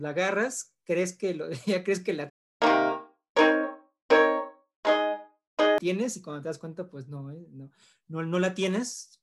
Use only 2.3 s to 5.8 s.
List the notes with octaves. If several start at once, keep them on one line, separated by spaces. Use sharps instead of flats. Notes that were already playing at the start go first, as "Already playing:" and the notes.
C3 D#3 A#3
C4 D#4 A#4 C#5
C4 D#4 A#4 C#5
G#3 D#4 G#4 D#5
G#3 D#4 G#4 D#5